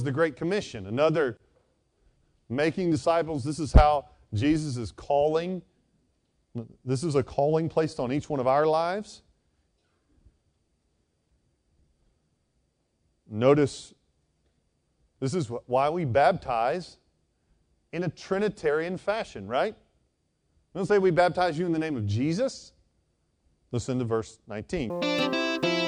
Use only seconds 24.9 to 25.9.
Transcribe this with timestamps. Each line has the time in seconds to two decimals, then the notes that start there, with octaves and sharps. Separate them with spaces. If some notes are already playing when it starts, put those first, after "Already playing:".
Already playing: F3
25.02 D4
25.18 C4 G4
25.33 E4
25.63 F3 E4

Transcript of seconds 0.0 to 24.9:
the Great Commission. Another making disciples. This is how Jesus is calling. This is a calling placed on each one of our lives. Notice this is why we baptize in a Trinitarian fashion, right? We don't say we baptize you in the name of Jesus. Listen to verse 19.